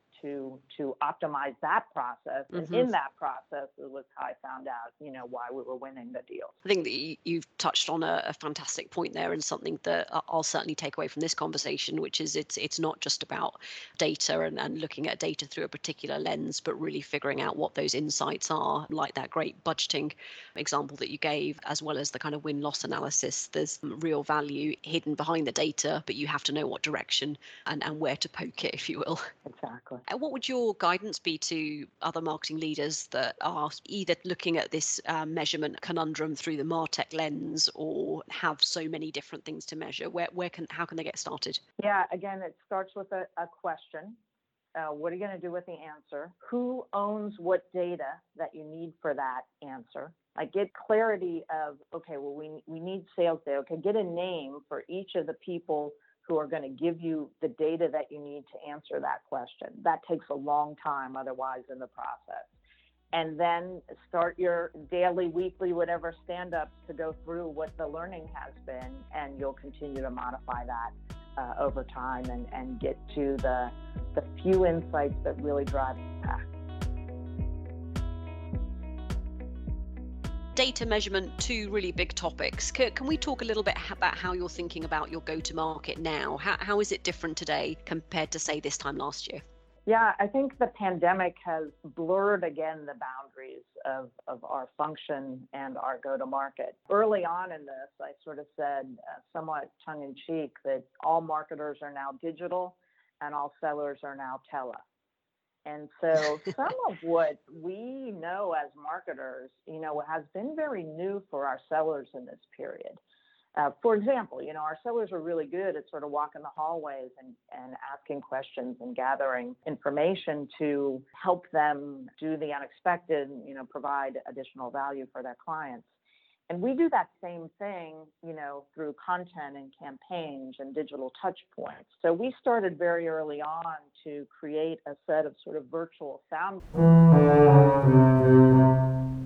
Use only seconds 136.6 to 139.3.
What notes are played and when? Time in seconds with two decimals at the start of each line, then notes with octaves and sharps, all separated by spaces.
136.75 E3
137.12 D3
137.49 C#3
137.86 C3
138.22 C3